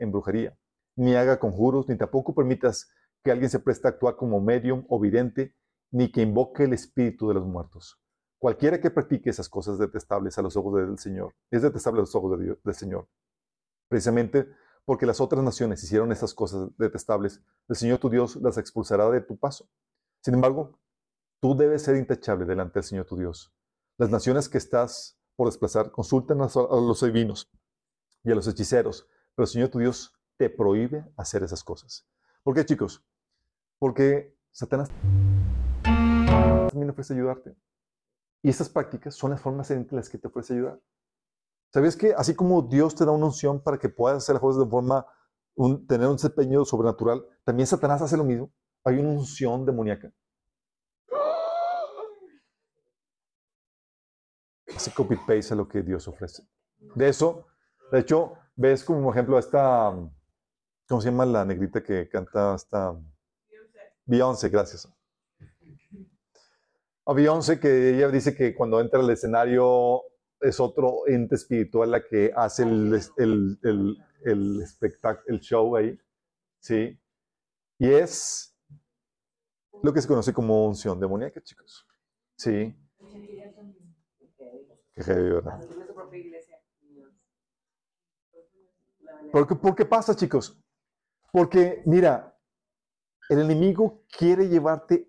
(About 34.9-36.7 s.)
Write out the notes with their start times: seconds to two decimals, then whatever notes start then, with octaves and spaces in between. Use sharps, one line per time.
35.03 G2
35.41 B1
35.85 D2 A#3 A5
36.27 A#1 D#2 F#3 A3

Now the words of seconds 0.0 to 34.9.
en brujería, ni haga conjuros, ni tampoco permitas que alguien se preste a actuar como medium o vidente, ni que invoque el espíritu de los muertos. Cualquiera que practique esas cosas detestables a los ojos del Señor, es detestable a los ojos del Señor. Precisamente porque las otras naciones hicieron esas cosas detestables, el Señor tu Dios las expulsará de tu paso. Sin embargo, tú debes ser intachable delante del Señor tu Dios. Las naciones que estás por desplazar consultan a los divinos y a los hechiceros, pero el Señor tu Dios te prohíbe hacer esas cosas. ¿Por qué, chicos? Porque Satanás